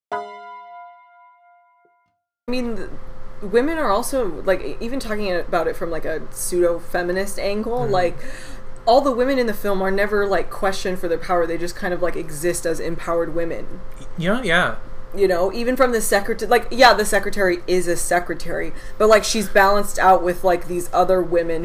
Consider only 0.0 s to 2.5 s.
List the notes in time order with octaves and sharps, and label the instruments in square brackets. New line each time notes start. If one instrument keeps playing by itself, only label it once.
[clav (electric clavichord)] G#3 [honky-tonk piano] F5 B5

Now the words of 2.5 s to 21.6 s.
mean, th- women are also like even talking about it from like a pseudo feminist angle. Mm-hmm. Like, all the women in the film are never like questioned for their power. They just kind of like exist as empowered women. Yeah, yeah. You know, even from the secretary, like, yeah, the secretary is a secretary, but like she's balanced out with like these other women